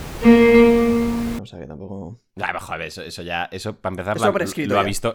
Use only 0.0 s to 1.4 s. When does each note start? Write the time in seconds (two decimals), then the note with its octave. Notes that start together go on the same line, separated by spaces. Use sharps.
0.23 A#3